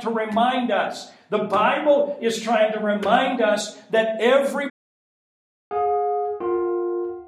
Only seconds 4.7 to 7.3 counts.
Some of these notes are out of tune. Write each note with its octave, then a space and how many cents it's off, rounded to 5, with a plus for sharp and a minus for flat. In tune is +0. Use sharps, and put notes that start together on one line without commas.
G#4 +0 F5 +40
F4 +10 A#4 -20 F#5 +25